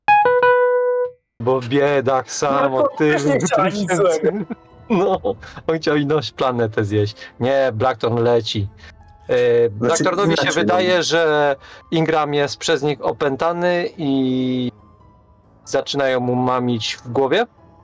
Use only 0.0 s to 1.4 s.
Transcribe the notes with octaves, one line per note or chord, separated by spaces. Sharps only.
G#5
B4
B4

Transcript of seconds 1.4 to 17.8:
bo biedak sam No, to tym. też nie chciała nic złego. No, on chciał inną planetę zjeść. Nie, Blackthorn leci. E, Blackthornowi się inaczej, wydaje, no. że Ingram jest przez nich opętany i zaczynają mu mamić w głowie.